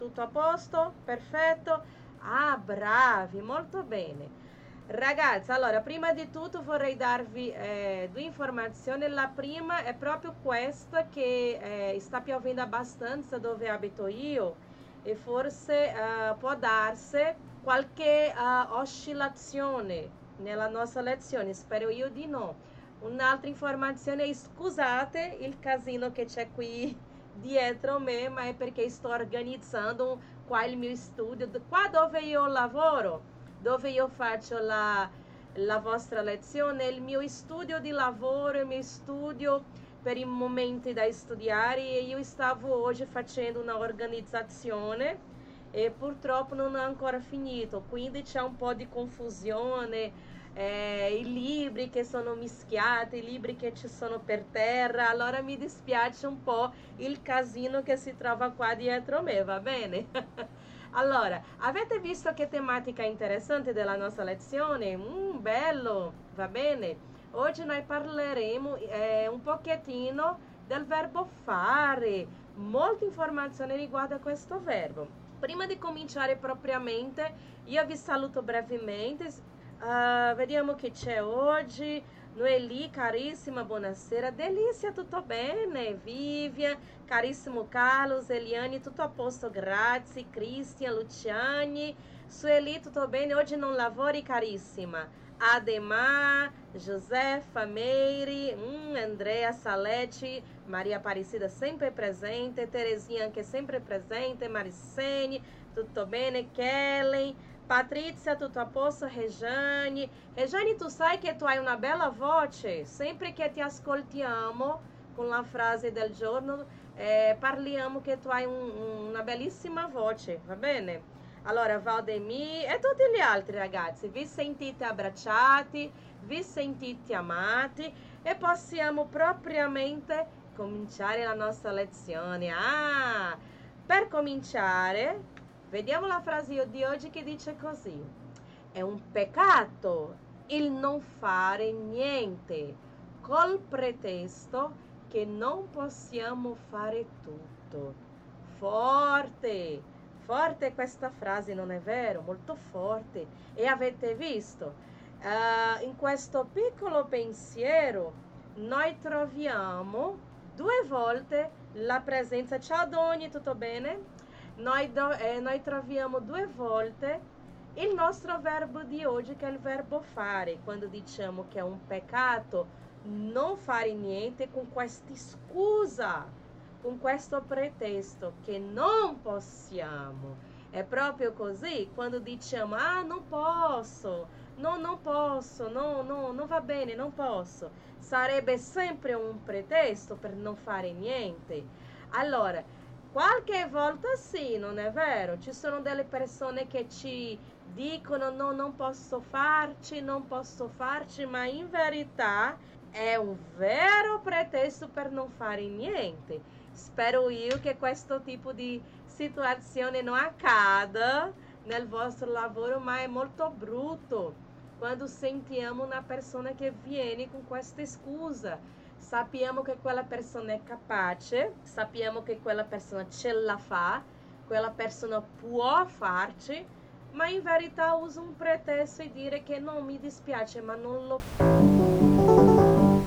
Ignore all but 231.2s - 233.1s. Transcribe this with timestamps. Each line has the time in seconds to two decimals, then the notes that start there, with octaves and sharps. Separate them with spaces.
231.40 A1 G4
231.60 G2 D3 G3
231.79 A1 F#4
231.99 G2 D3 G3
232.18 A1 G4
232.28 F#4 A4
232.37 G2 D3 G3 G4 B4
232.48 F#4 A4
232.58 A1 G4
232.77 G2 D3 G3